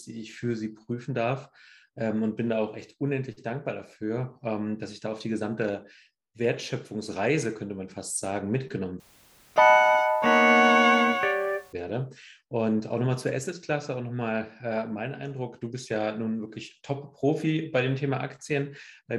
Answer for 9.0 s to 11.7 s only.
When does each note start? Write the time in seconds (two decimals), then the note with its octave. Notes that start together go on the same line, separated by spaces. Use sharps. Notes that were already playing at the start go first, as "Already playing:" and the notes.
9.58 D#5 F#5 A5 B5
10.24 A#3 B3 D#4 C#5 F#5
11.23 G4 C#5 D5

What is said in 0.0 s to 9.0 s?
die ich für sie prüfen darf. Ähm, und bin da auch echt unendlich dankbar dafür, ähm, dass ich da auf die gesamte Wertschöpfungsreise, könnte man fast sagen, mitgenommen